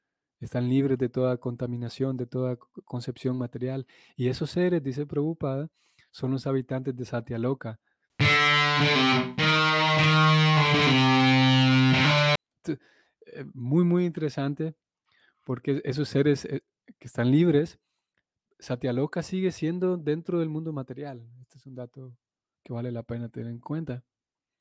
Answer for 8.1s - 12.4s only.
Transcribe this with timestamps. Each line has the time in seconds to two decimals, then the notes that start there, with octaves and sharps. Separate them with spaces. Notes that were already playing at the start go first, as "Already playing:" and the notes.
8.21 D3
8.80 D3
8.95 C3
9.39 D#3
9.98 D#3
10.57 D3
10.74 D3
10.87 C3
11.93 C3
12.05 D3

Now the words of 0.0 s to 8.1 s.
están libres de toda contaminación, de toda concepción material. Y esos seres, dice Prabhupada, son los habitantes de Satyaloka.